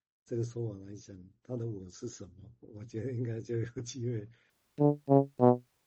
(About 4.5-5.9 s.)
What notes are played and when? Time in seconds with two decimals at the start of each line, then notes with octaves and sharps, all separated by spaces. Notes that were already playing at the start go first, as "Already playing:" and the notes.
4.80 D3
5.09 C#3
5.41 B2